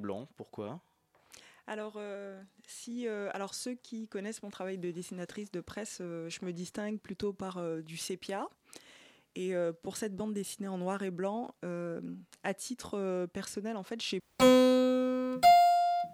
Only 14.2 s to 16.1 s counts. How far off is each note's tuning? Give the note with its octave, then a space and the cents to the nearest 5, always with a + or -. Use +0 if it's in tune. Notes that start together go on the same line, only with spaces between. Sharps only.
C4 -45
F5 +5